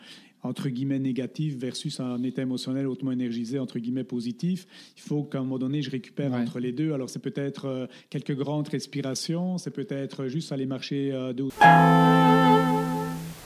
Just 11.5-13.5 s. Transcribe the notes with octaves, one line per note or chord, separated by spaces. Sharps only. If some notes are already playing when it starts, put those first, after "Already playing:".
E3 C4 A4 F5 G#5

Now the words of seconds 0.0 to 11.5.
entre guillemets négatif versus un état émotionnel hautement énergisé entre guillemets positif. Il faut qu'à un moment donné, je récupère entre les deux. Alors c'est peut-être euh, quelques grandes respirations, c'est peut-être juste aller marcher euh, deux ou